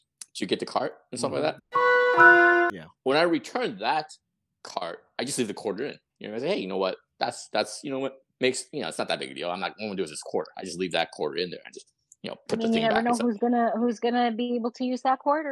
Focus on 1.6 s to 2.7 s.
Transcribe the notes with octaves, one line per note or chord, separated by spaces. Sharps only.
B4 C#6
F4 B5 E6 F#6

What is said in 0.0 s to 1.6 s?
to get the cart and stuff like that.